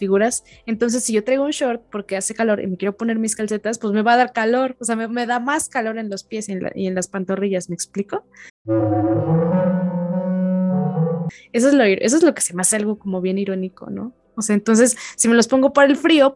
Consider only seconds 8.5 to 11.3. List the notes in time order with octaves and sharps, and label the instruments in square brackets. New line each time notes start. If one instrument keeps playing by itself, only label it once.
[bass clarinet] A2
G#2
G#2
A2
D#3
E3
F3
F#3
F3
F#3
D3
D#3
E3
F3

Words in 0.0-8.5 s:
figuras. Entonces, si yo traigo un short porque hace calor y me quiero poner mis calcetas, pues me va a dar calor, o sea, me, da más calor en los pies y en, y en, las pantorrillas, ¿me explico?